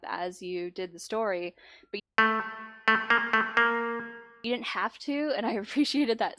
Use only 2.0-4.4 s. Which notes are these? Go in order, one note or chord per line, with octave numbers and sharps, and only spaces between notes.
A3
A3
A#3
A3
A#3